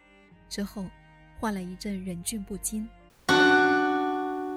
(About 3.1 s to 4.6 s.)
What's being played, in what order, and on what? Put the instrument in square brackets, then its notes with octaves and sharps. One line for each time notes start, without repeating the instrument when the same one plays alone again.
[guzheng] D4 F#4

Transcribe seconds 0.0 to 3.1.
之后，换了一阵忍俊不禁、